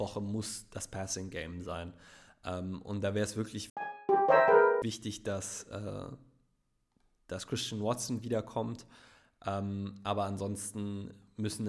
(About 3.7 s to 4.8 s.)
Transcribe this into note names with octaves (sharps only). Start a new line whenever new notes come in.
G#5
G4
C5 C#5 E5 G5 A#5 E6
G#4 A#4 B4 G5